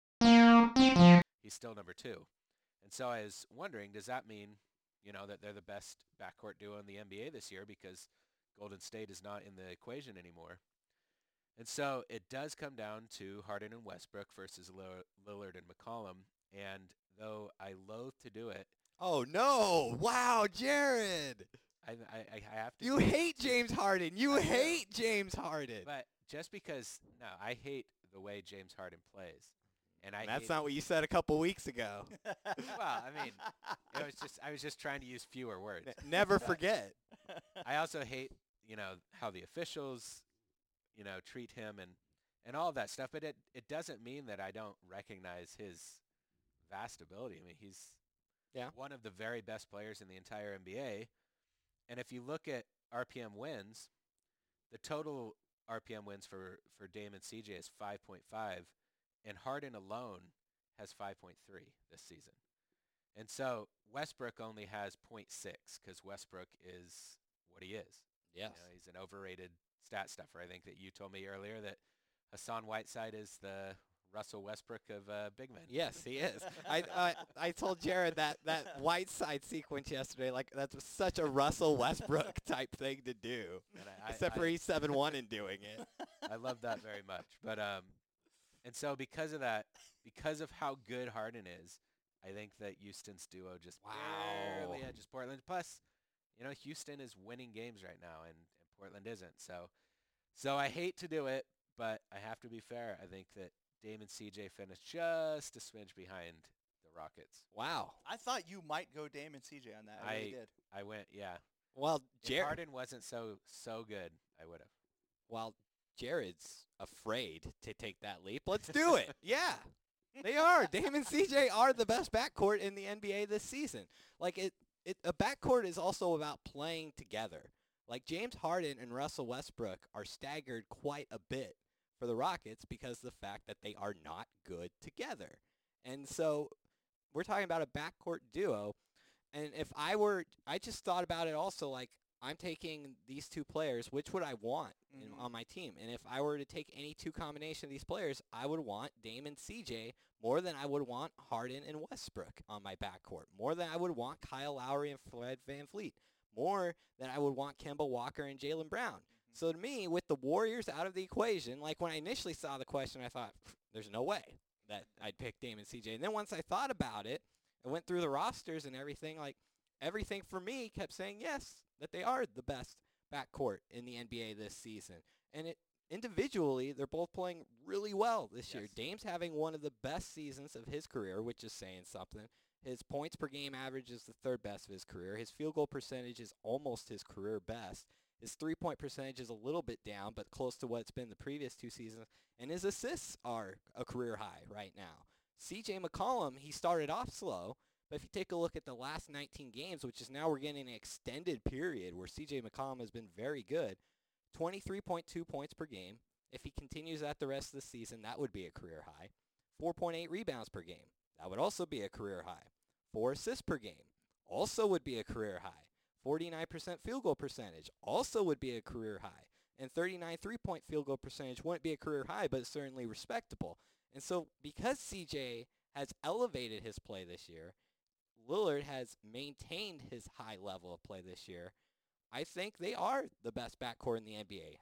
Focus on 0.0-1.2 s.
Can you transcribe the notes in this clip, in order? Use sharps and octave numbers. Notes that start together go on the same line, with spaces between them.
A#3
C4
F3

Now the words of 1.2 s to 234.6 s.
he's still number two. And so I was wondering, does that mean, you know, that they're the best backcourt duo in the NBA this year because Golden State is not in the equation anymore? And so it does come down to Harden and Westbrook versus Lillard and McCollum. And though I loathe to do it, Oh no! Wow, Jared, I, I, I have to. you hate James Harden. You hate James Harden. But just because, no, I hate the way James Harden plays. And I That's not what you said a couple weeks ago. well, I mean, it was just I was just trying to use fewer words. Never forget. I also hate, you know, how the officials, you know, treat him and and all of that stuff. But it it doesn't mean that I don't recognize his vast ability. I mean, he's Yeah. one of the very best players in the entire NBA. And if you look at RPM wins, the total RPM wins for for Dame and CJ is 5.5, and Harden alone has 5.3 this season. And so Westbrook only has 0.6 because Westbrook is what he is. You Yes. know, he's an overrated stat stuffer. I think that you told me earlier that Hassan Whiteside is the Russell Westbrook of uh, big men. Yes, he is. I, I I told Jared that that Whiteside sequence yesterday, like that's such a Russell Westbrook type thing to do. I, Except I, for he's seven one in doing it. I love that very much. But um, and so because of that, because of how good Harden is, I think that Houston's duo just Wow. barely edges Portland. Plus, you know, Houston is winning games right now, and Portland isn't. So, so I hate to do it, but I have to be fair. I think that Dame and CJ finished just a smidge behind the Rockets. Wow. I thought you might go Dame and CJ on that. I, really I- did. I went, yeah. Well, If Jared. Harden wasn't so so good, I would have. Well, Jared's afraid to take that leap. Let's do it. yeah. They are. Dame and CJ are the best backcourt in the NBA this season. Like it, it a backcourt is also about playing together. Like James Harden and Russell Westbrook are staggered quite a bit for the Rockets because of the fact that they are not good together. And so we're talking about a backcourt duo. And if I were, I just thought about it also like I'm taking these two players, which would I want in, Mhm. on my team? And if I were to take any two combination of these players, I would want Dame and CJ more than I would want Harden and Westbrook on my backcourt, more than I would want Kyle Lowry and Fred VanVleet, more than I would want Kemba Walker and Jaylen Brown. Mm-hmm. So to me, with the Warriors out of the equation, like when I initially saw the question, I thought, there's no way that I'd pick Dame and CJ. And then once I thought about it, I went through the rosters and everything, like everything for me kept saying yes, that they are the best backcourt in the NBA this season. And it individually, they're both playing really well this year. Yes. Dame's having one of the best seasons of his career, which is saying something. His points per game average is the third best of his career. His field goal percentage is almost his career best. His three-point percentage is a little bit down, but close to what it's been the previous two seasons. And his assists are a career high right now. C.J. McCollum, he started off slow, but if you take a look at the last 19 games, which is now we're getting an extended period where C.J. McCollum has been very good, 23.2 points per game. If he continues that the rest of the season, that would be a career high. 4.8 rebounds per game. That would also be a career high. Four assists per game. Also would be a career high. 49% field goal percentage. Also would be a career high. And 39 three-point field goal percentage wouldn't be a career high, but it's certainly respectable. And so because CJ has elevated his play this year, Lillard has maintained his high level of play this year. I think they are the best backcourt in the NBA.